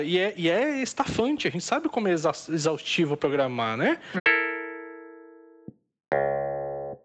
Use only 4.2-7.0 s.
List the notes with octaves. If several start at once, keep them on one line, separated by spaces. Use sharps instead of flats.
E4 A4 A#4
C#2